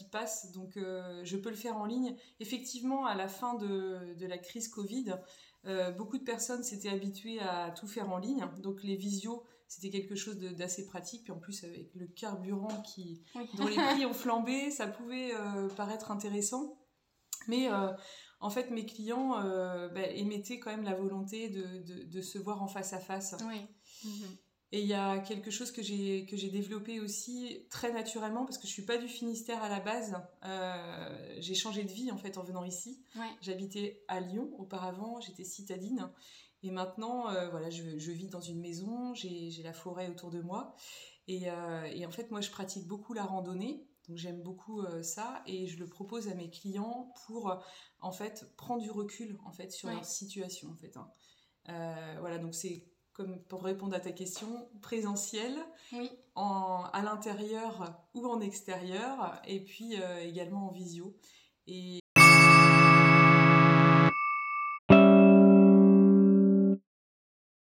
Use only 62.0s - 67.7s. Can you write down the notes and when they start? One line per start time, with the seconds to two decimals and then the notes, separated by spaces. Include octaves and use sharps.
62.16 C#3 E3 D6 C#7 E7
64.90 G3 C#4 E5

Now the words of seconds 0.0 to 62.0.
passe. Donc je peux le faire en ligne. Effectivement, à la fin de, de la crise Covid, euh, beaucoup de personnes s'étaient habituées à tout faire en ligne, donc les visios c'était quelque chose d'assez pratique. Puis en plus avec le carburant qui dont les prix ont flambé, ça pouvait euh, paraître intéressant. Mais euh, en fait, mes clients bah, émettaient quand même la volonté de, se voir en face à face. Oui. Mhm. Et il y a quelque chose que j'ai que j'ai développé aussi très naturellement parce que je suis pas du Finistère à la base. Euh, j'ai changé de vie en fait en venant ici. J'habitais à Lyon auparavant, j'étais citadine et maintenant euh, voilà je, je, vis dans une maison, j'ai la forêt autour de moi et, euh, et, en fait moi je pratique beaucoup la randonnée. Donc j'aime beaucoup ça et je le propose à mes clients pour en fait prendre du recul en fait sur leur situation en fait. Hein. Voilà donc c'est comme pour répondre à ta question, présentiel, oui. en, à l'intérieur ou en extérieur, et puis euh, également en visio. Et